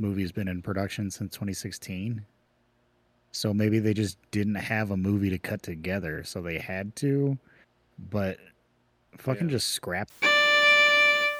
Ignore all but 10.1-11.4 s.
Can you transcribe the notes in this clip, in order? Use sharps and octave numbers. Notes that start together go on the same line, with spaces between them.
D5 D7